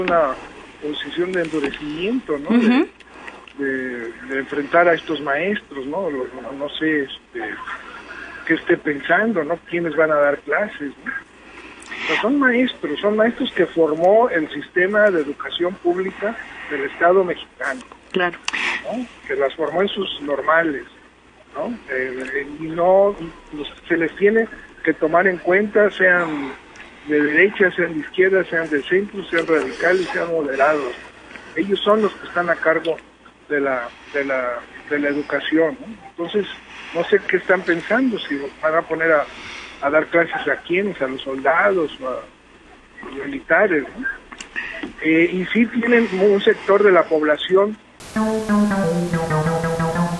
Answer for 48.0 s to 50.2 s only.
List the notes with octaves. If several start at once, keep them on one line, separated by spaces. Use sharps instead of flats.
A3
G#3
G3
E3
F3
E3
D#3
E3
E3
E3
F3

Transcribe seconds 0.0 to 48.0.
una posición de endurecimiento, ¿no? de, enfrentar a estos maestros, ¿no? No, sé este, qué esté pensando, ¿no? ¿Quiénes van a dar clases? son maestros, son maestros que formó el sistema de educación pública del Estado mexicano. Claro. Que las formó en sus normales. ¿No? Eh, y no se les tiene que tomar en cuenta, sean de derecha, sean de izquierda, sean de centro, sean radicales, sean moderados. Ellos son los que están a cargo de la, de la, de la educación. Entonces, no sé qué están pensando, si van a poner a, a dar clases a quienes, a los soldados o a los militares. Eh, y sí tienen un sector de la población